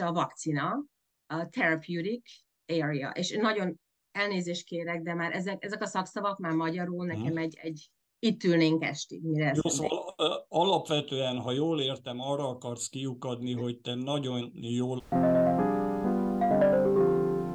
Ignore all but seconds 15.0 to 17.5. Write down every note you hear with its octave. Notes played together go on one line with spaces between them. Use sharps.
C3 F3 C4 F5
D#5
D#5
F5
G3 D4 G#4
G3 B3 F4
F5
D3 G3 C4 D#5
D5
C5
G4
D3 F3 C4 F4 G4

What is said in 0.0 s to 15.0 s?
a vakcina, a therapeutic area. És nagyon elnézést kérek, de már ezek, ezek a szakszavak már magyarul nekem mhm. egy, egy itt ülnénk estig, mire Jó, szóval, alapvetően, ha jól értem, arra akarsz kiukadni, hogy te nagyon jól